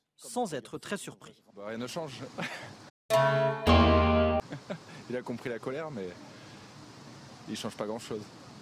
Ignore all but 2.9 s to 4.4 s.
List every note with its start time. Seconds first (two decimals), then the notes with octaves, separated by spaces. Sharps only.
3.10 C#3 A3
3.67 E2 G#3 A#3 G4 C6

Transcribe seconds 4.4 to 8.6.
il a compris la colère, mais il change pas grand-chose.